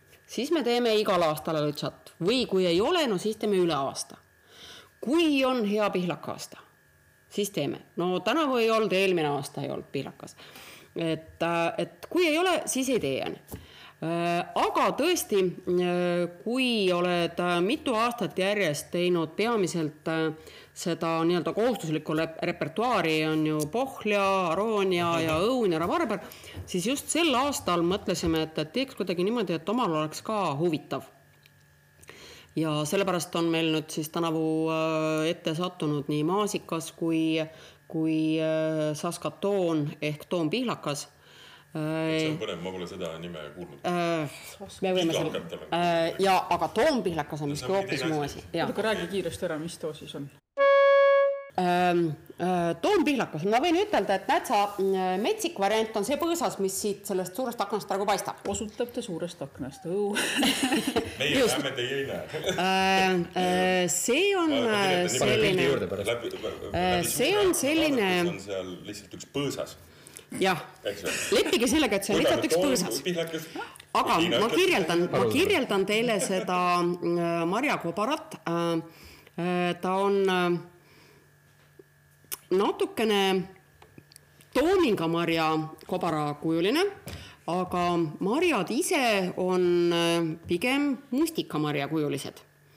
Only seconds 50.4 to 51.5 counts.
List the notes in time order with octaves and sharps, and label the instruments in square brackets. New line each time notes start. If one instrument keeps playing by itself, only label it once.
[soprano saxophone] C#5